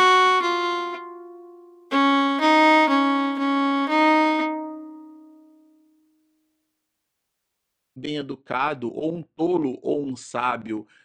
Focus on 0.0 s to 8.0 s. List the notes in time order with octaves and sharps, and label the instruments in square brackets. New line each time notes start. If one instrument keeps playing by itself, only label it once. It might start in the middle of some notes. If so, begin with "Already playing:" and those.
Already playing: [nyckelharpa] F#4
F4
C#4
D#4
C#4
C#4
D#4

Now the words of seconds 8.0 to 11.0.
bem educado, ou um tolo ou um sábio